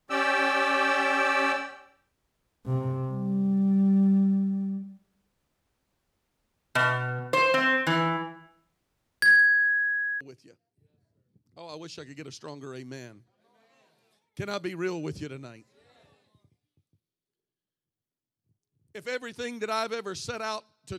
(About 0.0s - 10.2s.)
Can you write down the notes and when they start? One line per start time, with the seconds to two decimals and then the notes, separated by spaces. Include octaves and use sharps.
0.10 C#4 G4 D5 G5 E6
2.66 C3
3.08 G3
6.75 B2
7.33 C5
7.54 C4
7.87 E3
9.22 G#6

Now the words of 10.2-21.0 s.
with you? Oh, I wish I could get a stronger amen. Can I be real with you tonight? If everything that I've ever set out to